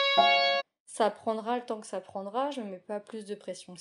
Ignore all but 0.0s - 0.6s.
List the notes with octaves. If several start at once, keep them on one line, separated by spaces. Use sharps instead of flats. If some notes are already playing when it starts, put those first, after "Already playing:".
Already playing: C#5
F5 G#5